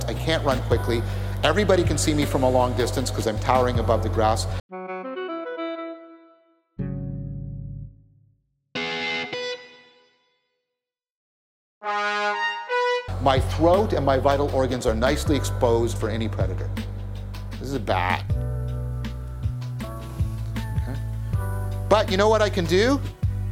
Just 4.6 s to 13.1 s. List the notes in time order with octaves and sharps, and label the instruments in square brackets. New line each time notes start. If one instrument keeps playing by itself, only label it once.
[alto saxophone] F#3
F#3
C4
F#4
E4
B4
E4
E4
[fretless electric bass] G#1 C#3 F#3
[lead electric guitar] B3 G#4
B4
[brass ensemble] G#3
A#5
B4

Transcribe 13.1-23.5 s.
My throat and my vital organs are nicely exposed for any predator. This is bad. Okay. But you know what I can do?